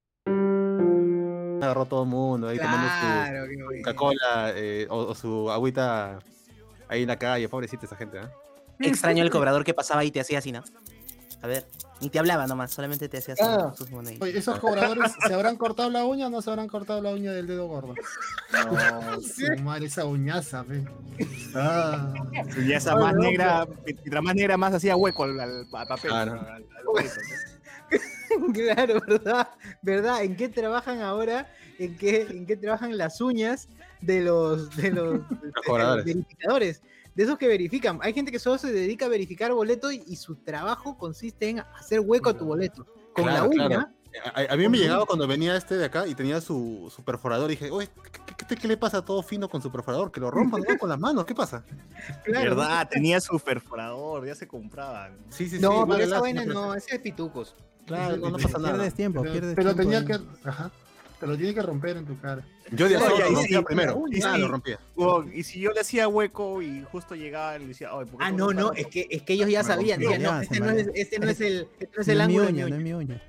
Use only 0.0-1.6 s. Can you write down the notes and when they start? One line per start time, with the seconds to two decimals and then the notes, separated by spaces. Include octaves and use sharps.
0.27 G3
0.79 F3